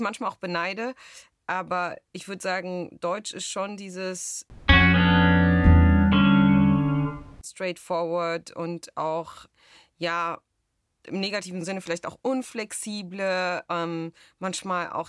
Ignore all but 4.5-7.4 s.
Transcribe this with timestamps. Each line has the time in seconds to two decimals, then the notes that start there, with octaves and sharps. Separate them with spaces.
4.69 F2 C#4 F#4
4.94 B3 C#4 D4
5.64 E2 G3
6.12 D3 C#4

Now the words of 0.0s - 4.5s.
manchmal auch beneide, aber ich würde sagen, Deutsch ist schon dieses